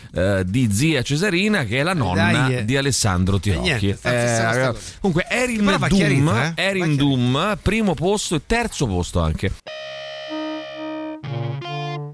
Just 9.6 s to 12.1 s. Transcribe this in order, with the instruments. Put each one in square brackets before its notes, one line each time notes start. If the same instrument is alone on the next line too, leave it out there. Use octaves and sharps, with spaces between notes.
[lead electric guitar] C#5 D#5
[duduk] D#4
D#4
[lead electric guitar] D2 C#3 [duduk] A#2
[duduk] D3 [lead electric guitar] F4 F5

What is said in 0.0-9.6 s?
eh, di zia Cesarina, che è la nonna dai, eh. di Alessandro Tirocchi. niente, sta cosa. comunque, Erin Doom, eh? Erin Doom, primo posto e terzo posto anche.